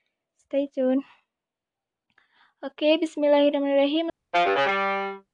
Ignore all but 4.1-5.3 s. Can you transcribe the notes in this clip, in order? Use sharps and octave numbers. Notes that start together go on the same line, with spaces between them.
F3
G2
C#3
G3